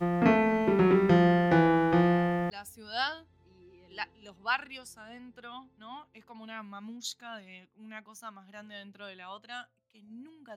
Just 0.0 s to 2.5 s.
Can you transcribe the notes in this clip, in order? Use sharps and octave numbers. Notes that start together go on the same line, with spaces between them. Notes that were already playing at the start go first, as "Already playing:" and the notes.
Already playing: F3
A#3
A3
G3
F#3
G3
F3
E3
F3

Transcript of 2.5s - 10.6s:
La ciudad. Y los barrios adentro, ¿no? Es como una mamushka de una cosa más grande dentro de la otra que nunca